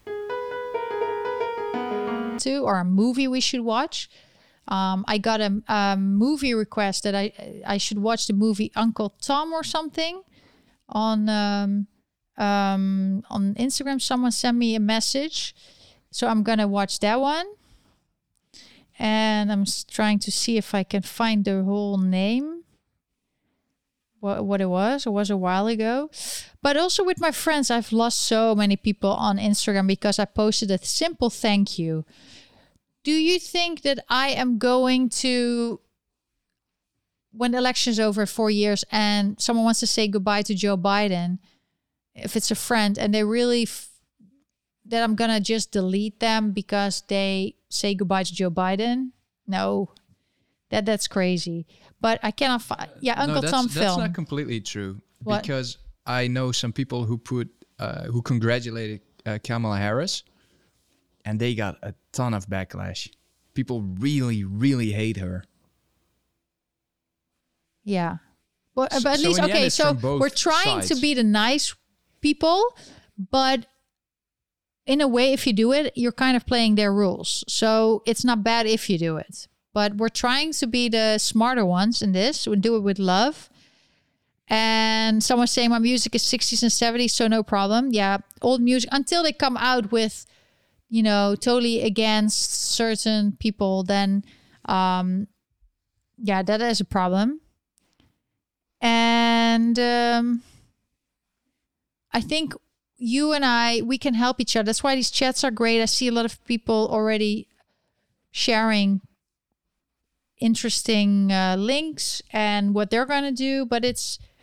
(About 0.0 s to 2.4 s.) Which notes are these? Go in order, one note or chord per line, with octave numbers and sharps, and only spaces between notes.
G#4
B4
B4
A#4
G#4
A#4
G#4
B4
A#4
G#4
B3
G#3
A#3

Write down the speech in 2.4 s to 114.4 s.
to or a movie we should watch um, I got a, a, movie request that I I should watch the movie Uncle Tom or something on um, um, on Instagram. Someone sent me a message, so I'm gonna watch that one. And I'm trying to see if I can find the whole name. What what it was? It was a while ago, but also with my friends, I've lost so many people on Instagram because I posted a simple thank you do you think that I am going to when the election's over four years and someone wants to say goodbye to Joe Biden, if it's a friend and they really f- that I'm gonna just delete them because they say goodbye to Joe Biden? No, that that's crazy. But I cannot find. Yeah, Uncle no, Tom that's, film. That's not completely true What? because I know some people who put uh, who congratulated uh, Kamala Harris, and they got a ton of backlash. People really, really hate her. Yeah. But, at least, okay, so we're trying to be the nice people, but in a way, if you do it, you're kind of playing their rules. So it's not bad if you do it. But we're trying to be the smarter ones in this. We do it with love. And someone's saying my music is 60s and 70s, so no problem. Yeah, old music until they come out with, you know, totally against certain people, then um yeah, that is a problem. And um I think you and I we can help each other. That's why these chats are great. I see a lot of people already sharing interesting uh, links and what they're going to do, but it's